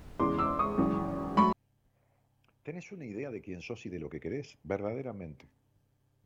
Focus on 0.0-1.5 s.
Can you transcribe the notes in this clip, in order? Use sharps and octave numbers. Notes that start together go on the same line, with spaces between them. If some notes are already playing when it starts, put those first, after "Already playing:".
E2 C#3 E3 G#3 C6 D6
D6 E6
C#6 D#6
G#1 F#2 C#3 E3
F#3 A3 B5 C#6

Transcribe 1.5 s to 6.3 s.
¿Tenés una idea de quién sos y de lo que querés? Verdaderamente.